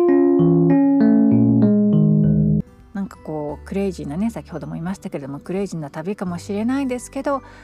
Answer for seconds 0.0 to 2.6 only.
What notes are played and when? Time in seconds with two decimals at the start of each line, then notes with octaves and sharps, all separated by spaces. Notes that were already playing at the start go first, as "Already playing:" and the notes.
Already playing: F4
0.09 C#4
0.39 E3
0.70 C#4
1.01 A3
1.32 A#2
1.62 G#3
1.93 D#3
2.24 D2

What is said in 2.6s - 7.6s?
なんかこうクレイジーなね先ほども言いましたけれどもクレイジーな旅かもしれないですけど